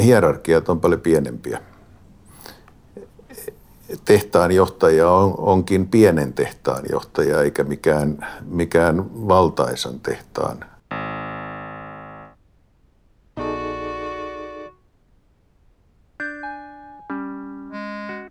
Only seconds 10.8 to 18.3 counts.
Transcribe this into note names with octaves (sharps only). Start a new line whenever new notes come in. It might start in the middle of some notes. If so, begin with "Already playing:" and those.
G#1
A#1 B3 D#4 F#4 G#4 A4 D5
D4 G6
G#5
G3 C#4
G#3
F#4